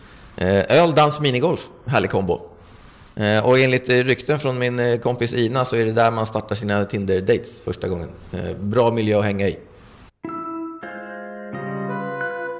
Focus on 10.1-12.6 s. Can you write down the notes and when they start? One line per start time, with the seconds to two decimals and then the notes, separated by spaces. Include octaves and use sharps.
10.25 E4 E6
10.83 G#3 F4 C5
11.53 C#3 G3 F4 D#5
11.89 B4
12.21 F#6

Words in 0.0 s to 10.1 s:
Eh, öl, dans, minigolf. Härlig kombo. Eh, och enligt eh, rykten från min eh, kompis Ina så är det där man startar sina Tinder-dates första gången. Bra miljö att hänga i.